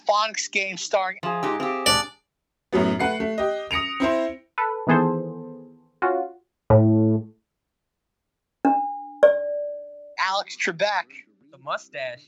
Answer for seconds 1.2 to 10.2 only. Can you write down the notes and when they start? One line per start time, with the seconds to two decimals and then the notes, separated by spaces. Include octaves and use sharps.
1.23 F3 F4 G#4
1.43 G#2 D#4 G4 E6
1.60 C4 G4 F5
1.86 D4 D5
2.73 F#2 A2 F#3 B3
2.99 A3 B4 F#5 F#6 C7
3.20 A3
3.38 G4 D#5
3.71 D#6 A#6 C#7 D7 F7
4.00 C4 E4 C5
4.58 A4 B4
4.87 D#3 E3 B3 G#4 A4 C5
6.02 C#4 F4 F#4
6.70 A2
8.65 D4
9.23 D5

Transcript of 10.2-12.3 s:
Alex Trebek. the mustache,